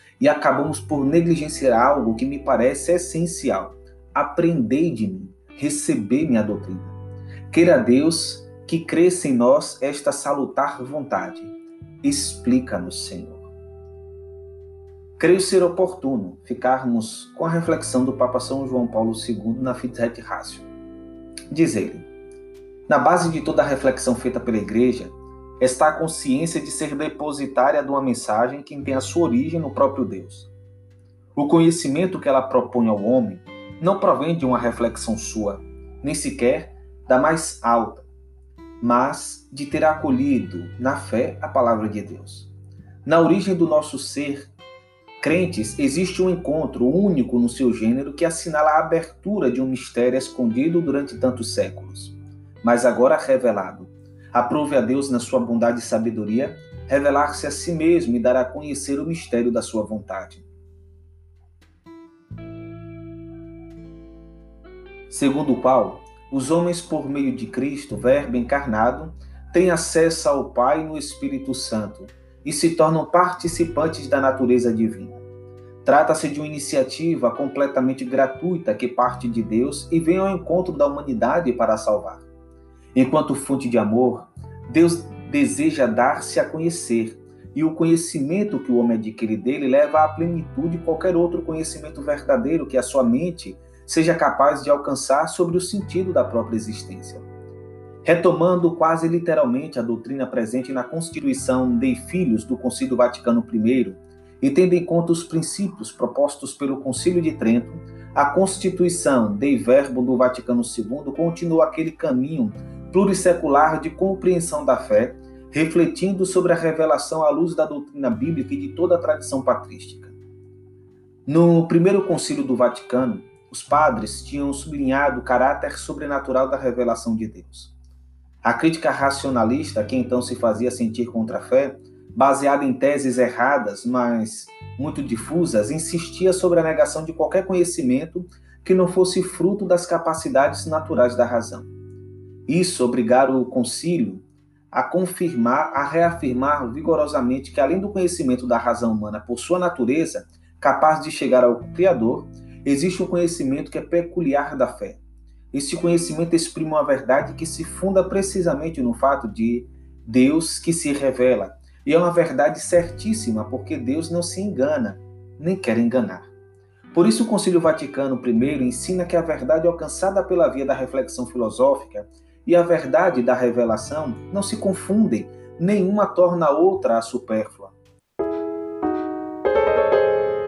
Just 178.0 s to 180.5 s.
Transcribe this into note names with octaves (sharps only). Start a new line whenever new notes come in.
E4 G#4
D#4 F#4
G#4 C5
A4 C#5
C5 D#5
A4 C#5
G#4 C5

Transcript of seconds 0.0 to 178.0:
e acabamos por negligenciar algo que me parece essencial. Aprendei de mim, receber minha doutrina. Queira Deus que cresça em nós esta salutar vontade. Explica-nos, Senhor. Creio ser oportuno ficarmos com a reflexão do Papa São João Paulo II na Fitzet Ratio. Diz ele: Na base de toda a reflexão feita pela Igreja, está a consciência de ser depositária de uma mensagem que tem a sua origem no próprio Deus. O conhecimento que ela propõe ao homem não provém de uma reflexão sua, nem sequer da mais alta, mas de ter acolhido na fé a palavra de Deus. Na origem do nosso ser, crentes, existe um encontro único no seu gênero que assinala a abertura de um mistério escondido durante tantos séculos, mas agora revelado Aprove a Deus, na sua bondade e sabedoria, revelar-se a si mesmo e dar a conhecer o mistério da sua vontade. Segundo o qual, os homens, por meio de Cristo, Verbo encarnado, têm acesso ao Pai no Espírito Santo e se tornam participantes da natureza divina. Trata-se de uma iniciativa completamente gratuita que parte de Deus e vem ao encontro da humanidade para salvar. Enquanto fonte de amor, Deus deseja dar-se a conhecer, e o conhecimento que o homem adquire dele leva à plenitude qualquer outro conhecimento verdadeiro que a sua mente seja capaz de alcançar sobre o sentido da própria existência. Retomando quase literalmente a doutrina presente na Constituição Dei Filhos do Concílio Vaticano I, e tendo em conta os princípios propostos pelo Concílio de Trento, a Constituição Dei Verbo do Vaticano II continua aquele caminho plurissecular de compreensão da fé, refletindo sobre a revelação à luz da doutrina bíblica e de toda a tradição patrística. No primeiro concílio do Vaticano, os padres tinham sublinhado o caráter sobrenatural da revelação de Deus. A crítica racionalista, que então se fazia sentir contra a fé, baseada em teses erradas, mas muito difusas, insistia sobre a negação de qualquer conhecimento que não fosse fruto das capacidades naturais da razão. Isso obrigar o concílio a confirmar, a reafirmar vigorosamente que, além do conhecimento da razão humana por sua natureza, capaz de chegar ao Criador, existe um conhecimento que é peculiar da fé. Esse conhecimento exprime uma verdade que se funda precisamente no fato de Deus que se revela. E é uma verdade certíssima, porque Deus não se engana, nem quer enganar. Por isso, o Concílio Vaticano I ensina que a verdade alcançada pela via da reflexão filosófica e a verdade da revelação não se confundem, nenhuma torna a outra a supérflua.